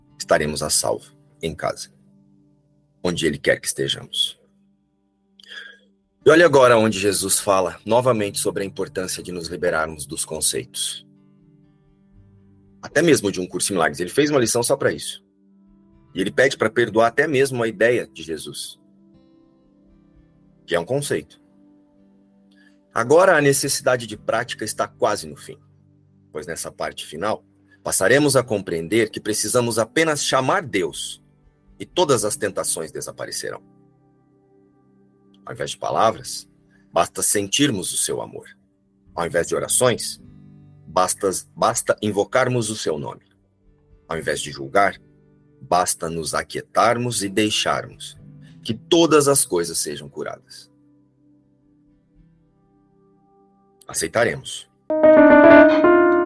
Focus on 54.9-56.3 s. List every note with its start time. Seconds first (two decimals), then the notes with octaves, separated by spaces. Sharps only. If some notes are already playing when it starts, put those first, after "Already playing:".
Already playing: D#4
55.03 D#4
55.17 D4
55.30 D4
55.44 E4
55.50 D4
55.56 D#4
55.84 F4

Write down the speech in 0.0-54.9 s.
estaremos a salvo em casa, onde Ele quer que estejamos. E olha agora onde Jesus fala novamente sobre a importância de nos liberarmos dos conceitos. Até mesmo de um curso em milagres. Ele fez uma lição só para isso. E ele pede para perdoar até mesmo a ideia de Jesus, que é um conceito. Agora a necessidade de prática está quase no fim, pois nessa parte final passaremos a compreender que precisamos apenas chamar Deus e todas as tentações desaparecerão. Ao invés de palavras, basta sentirmos o seu amor. Ao invés de orações, basta, basta invocarmos o seu nome. Ao invés de julgar, basta nos aquietarmos e deixarmos que todas as coisas sejam curadas. Aceitaremos